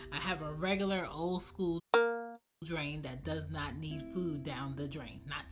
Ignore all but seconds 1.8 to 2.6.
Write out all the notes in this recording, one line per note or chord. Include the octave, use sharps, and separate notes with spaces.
A#3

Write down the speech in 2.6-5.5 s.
drain that does not need food down the drain, not